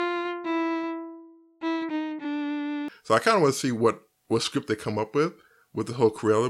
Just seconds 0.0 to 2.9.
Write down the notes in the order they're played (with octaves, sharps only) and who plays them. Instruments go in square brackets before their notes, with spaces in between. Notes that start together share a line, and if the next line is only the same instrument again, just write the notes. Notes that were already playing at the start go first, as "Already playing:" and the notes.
Already playing: [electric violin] F4
E4
E4
D#4
D4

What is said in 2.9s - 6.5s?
So I kind of want to see what what script they come up with with the whole Cruella